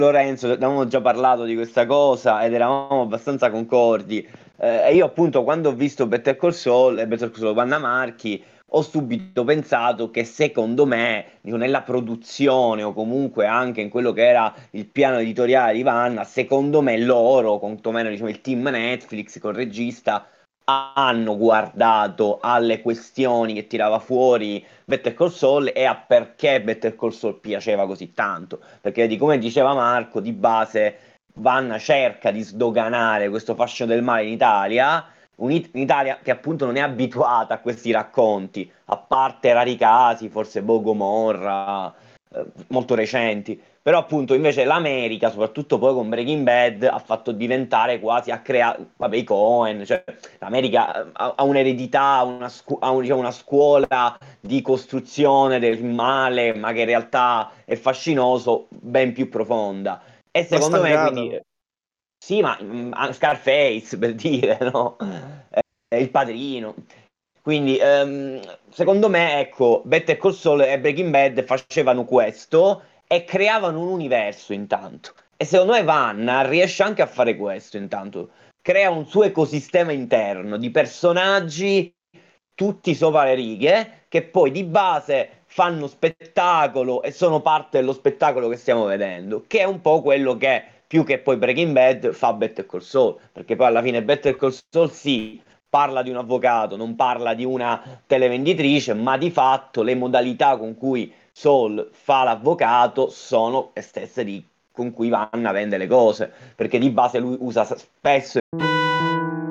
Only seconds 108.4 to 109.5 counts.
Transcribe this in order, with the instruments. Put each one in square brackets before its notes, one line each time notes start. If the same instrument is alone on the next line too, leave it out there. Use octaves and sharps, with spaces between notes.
[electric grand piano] E3
[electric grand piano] D#3 [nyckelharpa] B4
[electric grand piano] E3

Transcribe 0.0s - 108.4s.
Lorenzo avevamo già parlato di questa cosa ed eravamo abbastanza concordi. Eh, e io appunto quando ho visto Better Call Saul e Better Call Saul Vanna Marchi ho subito pensato che secondo me nella produzione o comunque anche in quello che era il piano editoriale di Vanna, secondo me loro, quantomeno diciamo, il team Netflix col regista, hanno guardato alle questioni che tirava fuori Better Call Saul e a perché Better Call Saul piaceva così tanto. Perché di come diceva Marco, di base Vanna cerca di sdoganare questo fascino del male in Italia, un'It- un'Italia che appunto non è abituata a questi racconti, a parte rari casi, forse Bogomorra, eh, molto recenti. Però appunto invece l'America, soprattutto poi con Breaking Bad, ha fatto diventare quasi, ha creato, vabbè i Cohen, cioè l'America eh, ha, ha un'eredità, una, scu- ha un- diciamo, una scuola di costruzione del male, ma che in realtà è fascinoso, ben più profonda. E secondo me quindi... Sì, ma mm, Scarface per dire, no? Eh, il padrino. Quindi, ehm, secondo me, ecco, Better Call Saul e Breaking Bad facevano questo e creavano un universo intanto. E secondo me Vanna riesce anche a fare questo intanto. Crea un suo ecosistema interno di personaggi tutti sopra le righe che poi di base fanno spettacolo e sono parte dello spettacolo che stiamo vedendo, che è un po' quello che più che poi Breaking Bad fa Better Call Saul, perché poi alla fine Better Call Saul sì, parla di un avvocato, non parla di una televenditrice, ma di fatto le modalità con cui Saul fa l'avvocato sono le stesse di con cui Vanna vende le cose, perché di base lui usa spesso